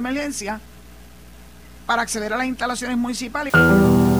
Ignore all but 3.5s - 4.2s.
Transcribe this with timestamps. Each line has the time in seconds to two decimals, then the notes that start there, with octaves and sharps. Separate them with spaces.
3.54 E2 F6
3.69 G3
3.83 B2